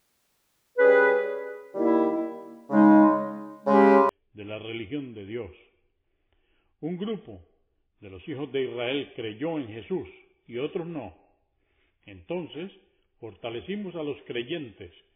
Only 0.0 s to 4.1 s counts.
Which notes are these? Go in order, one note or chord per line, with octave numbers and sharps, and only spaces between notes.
G3 C#4 G#4 B4
D#3 G3 A#3 E4
C#3 G#3 D#4
C#3 G#3 C#4 G4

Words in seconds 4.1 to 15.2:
de la religión de Dios. Un grupo de los hijos de Israel creyó en Jesús y otros no. Entonces fortalecimos a los creyentes